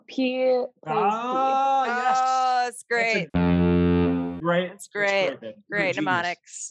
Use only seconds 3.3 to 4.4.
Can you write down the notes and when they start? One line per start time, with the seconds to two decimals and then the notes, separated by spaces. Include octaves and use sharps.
3.35 F2